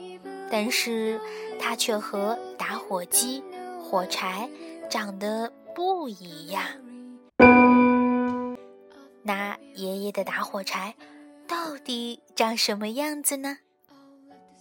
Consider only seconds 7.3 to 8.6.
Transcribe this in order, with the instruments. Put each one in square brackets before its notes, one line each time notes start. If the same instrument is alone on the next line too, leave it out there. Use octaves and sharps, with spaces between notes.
[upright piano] B3 B4 D7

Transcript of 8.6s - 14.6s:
那爷爷的打火柴到底长什么样子呢？